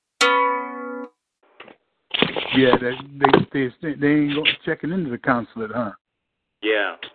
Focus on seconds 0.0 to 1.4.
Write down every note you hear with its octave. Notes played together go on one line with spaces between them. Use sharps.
B3 C#4